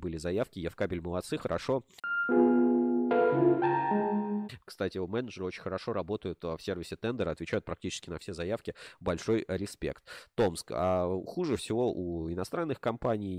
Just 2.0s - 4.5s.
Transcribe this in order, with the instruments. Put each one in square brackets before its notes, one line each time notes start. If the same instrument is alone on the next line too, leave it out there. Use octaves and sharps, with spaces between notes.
[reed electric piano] F6
B3 F4 G#4
A4 B4 F5
C#3 E4 F4
G5 A5 A#5
G#3